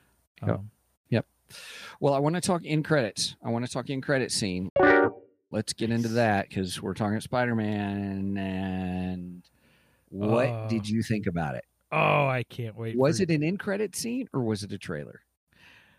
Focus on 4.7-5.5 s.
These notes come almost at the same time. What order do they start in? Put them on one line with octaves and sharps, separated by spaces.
C#5 F#4 D4 G4 A#4